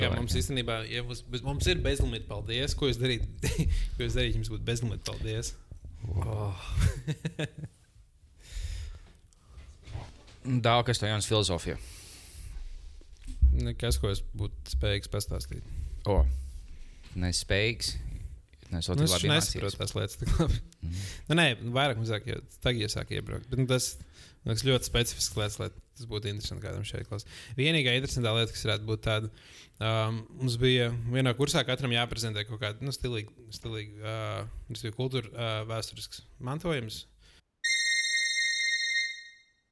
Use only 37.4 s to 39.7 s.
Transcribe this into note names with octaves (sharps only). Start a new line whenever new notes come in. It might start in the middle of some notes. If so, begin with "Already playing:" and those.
A#6 C7